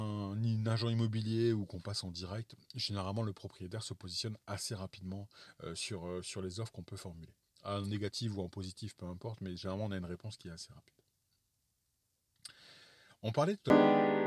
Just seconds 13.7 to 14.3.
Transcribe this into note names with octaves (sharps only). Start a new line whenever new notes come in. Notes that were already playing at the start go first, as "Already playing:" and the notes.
Already playing: D#3 G#3 B3 D4 G4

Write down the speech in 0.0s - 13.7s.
un, agent immobilier ou qu'on passe en direct, généralement le propriétaire se positionne assez rapidement euh, sur, euh, sur les offres qu'on peut formuler. En négatif ou en positif, peu importe, mais généralement on a une réponse qui est assez rapide. On parlait tout